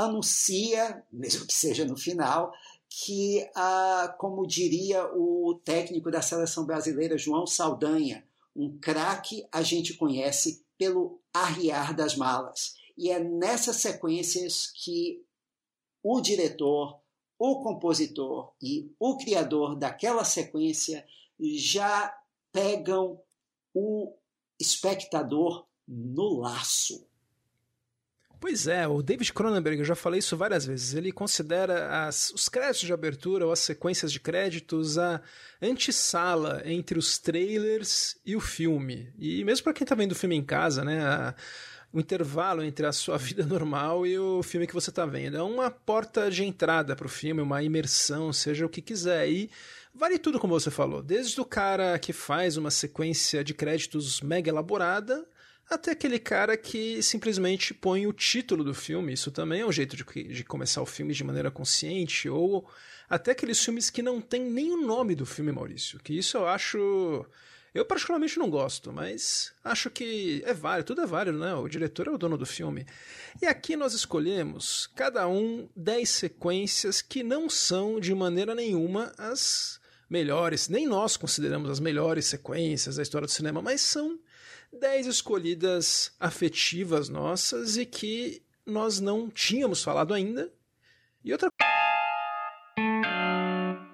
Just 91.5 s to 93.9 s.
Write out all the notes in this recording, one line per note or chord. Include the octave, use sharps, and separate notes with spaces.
D#5 F5 G#5 A5
A3
F#3 D4 D#5 F5 G6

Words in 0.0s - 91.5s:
anuncia, mesmo que seja no final, que, uh, como diria o técnico da seleção brasileira, João Saldanha, um craque a gente conhece pelo arriar das malas. E é nessas sequências que o diretor, o compositor e o criador daquela sequência já pegam o espectador no laço. Pois é, o David Cronenberg, eu já falei isso várias vezes, ele considera as, os créditos de abertura ou as sequências de créditos a antessala entre os trailers e o filme. E mesmo para quem tá vendo o filme em casa, né, a, o intervalo entre a sua vida normal e o filme que você está vendo. É uma porta de entrada para o filme, uma imersão, seja o que quiser. E vale tudo como você falou, desde o cara que faz uma sequência de créditos mega elaborada até aquele cara que simplesmente põe o título do filme, isso também é um jeito de, de começar o filme de maneira consciente, ou até aqueles filmes que não tem nem o nome do filme, Maurício, que isso eu acho. Eu particularmente não gosto, mas acho que é válido, tudo é válido, né? O diretor é o dono do filme. E aqui nós escolhemos, cada um, 10 sequências que não são de maneira nenhuma as melhores, nem nós consideramos as melhores sequências da história do cinema, mas são 10 escolhidas afetivas nossas e que nós não tínhamos falado ainda. E outra